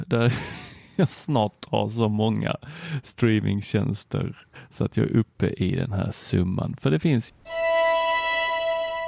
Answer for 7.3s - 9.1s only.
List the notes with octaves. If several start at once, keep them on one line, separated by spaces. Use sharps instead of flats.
E5 B5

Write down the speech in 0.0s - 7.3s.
Där jag snart har så många streamingtjänster så att jag är uppe i den här summan. För det finns